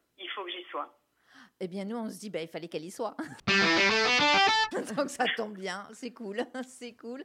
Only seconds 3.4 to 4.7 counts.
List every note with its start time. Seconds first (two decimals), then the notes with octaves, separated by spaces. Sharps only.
3.48 G3
3.61 E3
3.76 G3
3.90 A3
4.05 B3
4.20 D4
4.34 G4
4.48 A4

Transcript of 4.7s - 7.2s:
Donc, ça tombe bien. C'est cool, c'est cool.